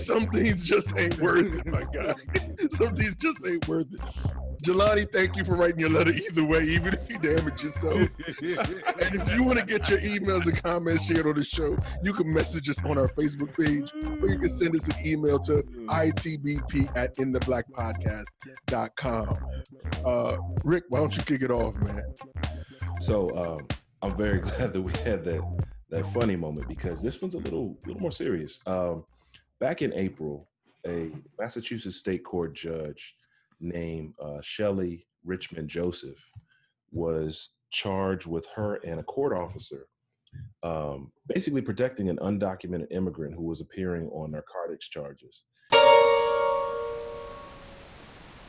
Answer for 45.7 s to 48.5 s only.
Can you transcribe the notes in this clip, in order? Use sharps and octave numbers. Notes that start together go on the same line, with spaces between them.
A#4 C#5 D5 A#5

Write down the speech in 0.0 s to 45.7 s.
Some things just ain't worth it, my God. Some things just ain't worth it. Jelani, thank you for writing your letter either way, even if you damage yourself. And if you want to get your emails and comments shared on the show, you can message us on our Facebook page or you can send us an email to itbp at intheblackpodcast.com. Uh, Rick, why don't you kick it off, man? So um, I'm very glad that we had that that funny moment because this one's a little little more serious. Um, back in April, a Massachusetts state court judge named uh, Shelley Richmond Joseph was charged with her and a court officer um, basically protecting an undocumented immigrant who was appearing on narcotics charges